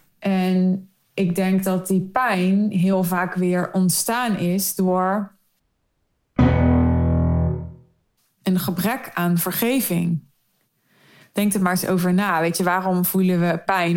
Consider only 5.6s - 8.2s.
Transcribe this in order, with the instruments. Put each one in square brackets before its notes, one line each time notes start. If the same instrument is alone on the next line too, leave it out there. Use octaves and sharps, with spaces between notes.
[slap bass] E2 B2 B3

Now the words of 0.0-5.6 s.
En ik denk dat die pijn heel vaak weer ontstaan is door